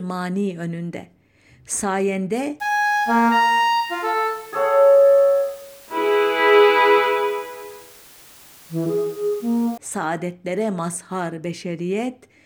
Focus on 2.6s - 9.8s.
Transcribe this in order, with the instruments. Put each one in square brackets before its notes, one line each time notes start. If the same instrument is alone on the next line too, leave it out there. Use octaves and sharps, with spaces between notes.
[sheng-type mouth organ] G#5
A#3
A#5
F4
A4
[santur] G#4 A4 C#5 F#5
[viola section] E4 G#4 B4
[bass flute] E3
G#4
G#4
A#3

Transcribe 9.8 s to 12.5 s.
saadetlere mazhar beşeriyet,